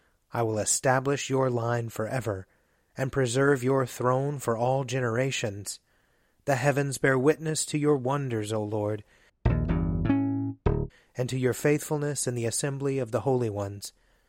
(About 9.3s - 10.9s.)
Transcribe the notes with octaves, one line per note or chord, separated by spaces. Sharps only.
A#1 D#2
G1 E2 G2
A2 C#4
D1